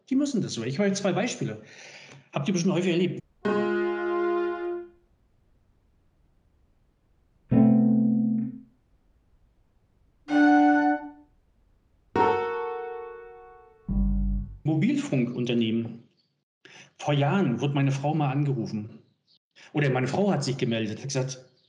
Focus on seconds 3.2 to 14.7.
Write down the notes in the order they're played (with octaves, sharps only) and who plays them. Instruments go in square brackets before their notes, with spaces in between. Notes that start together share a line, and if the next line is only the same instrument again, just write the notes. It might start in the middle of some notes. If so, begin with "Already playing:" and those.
[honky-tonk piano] G#3 [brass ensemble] F4
[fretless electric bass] C3 A3 B3 C4
[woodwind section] D4 [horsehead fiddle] F#5
[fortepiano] F#4 A4 [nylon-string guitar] A#4
[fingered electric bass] G1 C#3 G3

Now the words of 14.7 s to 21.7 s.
Mobilfunkunternehmen. Vor Jahren wurde meine Frau mal angerufen oder meine Frau hat sich gemeldet, hat gesagt,